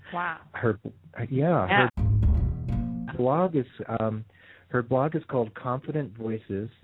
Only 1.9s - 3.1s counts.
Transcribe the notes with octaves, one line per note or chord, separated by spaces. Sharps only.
D1 G#1
D1
E2 B2
F3 A#3